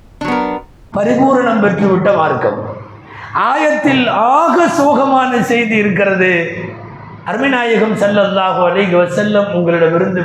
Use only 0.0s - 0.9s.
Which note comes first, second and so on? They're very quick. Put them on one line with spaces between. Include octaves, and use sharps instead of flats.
D4 F#3 B3 A#4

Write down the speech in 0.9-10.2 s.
பரிபூரணம் பெற்றுவிட்ட மார்க்கம். ஆயத்தில் ஆக சோகமான செய்தி இருக்கிறது. அருமைநாயகம் செல்லல்லாஹு அலைஹி வசல்லம் உங்களிடமிருந்து